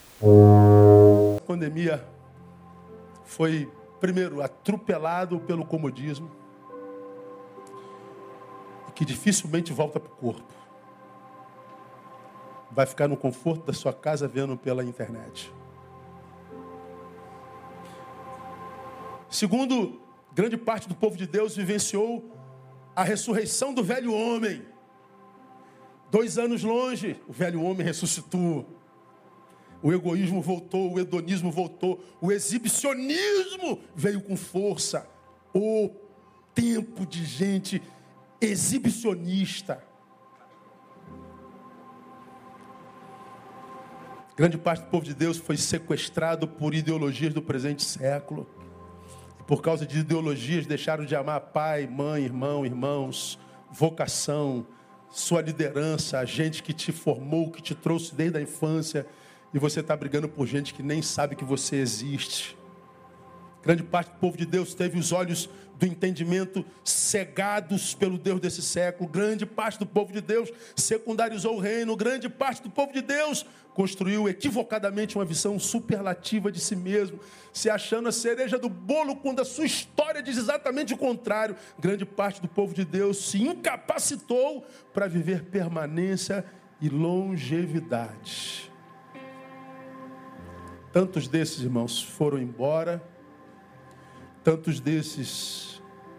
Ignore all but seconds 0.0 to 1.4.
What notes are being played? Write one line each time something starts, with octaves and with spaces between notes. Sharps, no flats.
G#2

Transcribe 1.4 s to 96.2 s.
pandemia foi primeiro, atropelado pelo comodismo, que dificilmente volta para o corpo. Vai ficar no conforto da sua casa vendo pela internet. Segundo, grande parte do povo de Deus vivenciou a ressurreição do velho homem. Dois anos longe, o velho homem ressuscitou. O egoísmo voltou, o hedonismo voltou, o exibicionismo veio com força. O tempo de gente exibicionista. Grande parte do povo de Deus foi sequestrado por ideologias do presente século. E por causa de ideologias deixaram de amar pai, mãe, irmão, irmãos, vocação, sua liderança, a gente que te formou, que te trouxe desde a infância e você está brigando por gente que nem sabe que você existe. Grande parte do povo de Deus teve os olhos do entendimento cegados pelo Deus desse século. Grande parte do povo de Deus secundarizou o reino. Grande parte do povo de Deus construiu equivocadamente uma visão superlativa de si mesmo, se achando a cereja do bolo quando a sua história diz exatamente o contrário. Grande parte do povo de Deus se incapacitou para viver permanência e longevidade. Tantos desses irmãos foram embora, tantos desses